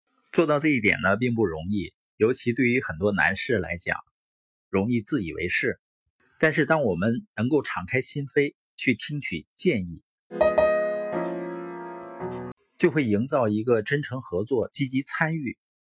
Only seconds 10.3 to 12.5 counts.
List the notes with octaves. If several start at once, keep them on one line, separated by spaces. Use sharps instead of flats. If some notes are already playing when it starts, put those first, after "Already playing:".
Already playing: F3 G#3 B3
D#5
D#5
F3 A#3 C#4 E4
E2 B2 F#3